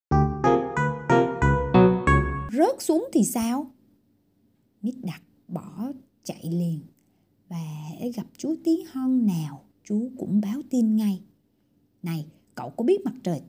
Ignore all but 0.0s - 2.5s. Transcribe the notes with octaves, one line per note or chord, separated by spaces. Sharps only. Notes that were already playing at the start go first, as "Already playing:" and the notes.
D2 G4
C3 F3 A#3 G#4
D2 B4
C3 F3 A#3 A#4
C#2 B4
B2 F#3 B3
C#2 C#5